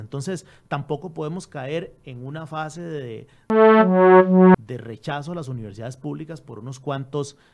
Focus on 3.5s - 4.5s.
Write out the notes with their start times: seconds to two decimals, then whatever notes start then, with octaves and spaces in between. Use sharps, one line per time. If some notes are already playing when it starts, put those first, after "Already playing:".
Already playing: A3
3.79 F#3
4.24 F#3